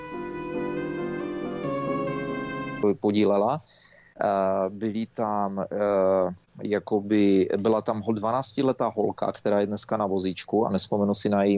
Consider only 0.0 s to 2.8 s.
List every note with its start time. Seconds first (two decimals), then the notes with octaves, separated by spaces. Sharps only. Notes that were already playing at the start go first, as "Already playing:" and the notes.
Already playing: D#3 B4
0.11 G3 B3 D4 F4
0.32 D#3 B4
0.54 G3 B3 D4 F4
0.76 D#3 C5
0.97 G3 B3 D4 F4
1.20 D#3 D5
1.41 G3 B3 D4 F4
1.63 C#3 C#5
1.86 E3 G#3 C4
2.07 C#3 C5
2.29 E3 G#3 C4
2.51 C#3